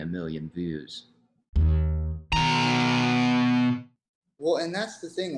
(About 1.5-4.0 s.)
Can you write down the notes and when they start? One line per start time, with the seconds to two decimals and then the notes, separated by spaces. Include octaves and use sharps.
1.56 D#2
2.33 B2 D#3 A#5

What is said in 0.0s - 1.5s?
a million views.